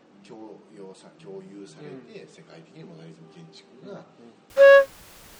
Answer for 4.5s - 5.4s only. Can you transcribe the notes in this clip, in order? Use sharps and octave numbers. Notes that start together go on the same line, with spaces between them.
C#5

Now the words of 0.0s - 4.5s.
共用さ共有されて、世界的にモダニズム建築が